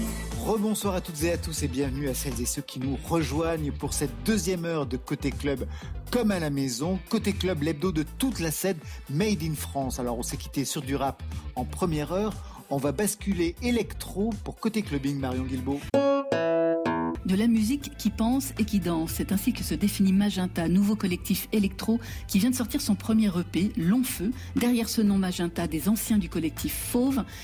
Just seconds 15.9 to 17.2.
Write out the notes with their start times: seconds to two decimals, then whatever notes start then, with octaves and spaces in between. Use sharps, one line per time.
15.94 C#4
16.32 E3
16.86 E2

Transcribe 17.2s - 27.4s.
De la musique qui pense et qui danse. C'est ainsi que se définit Magenta, nouveau collectif électro qui vient de sortir son premier EP, Long Feu. Derrière ce nom Magenta, des anciens du collectif Fauve,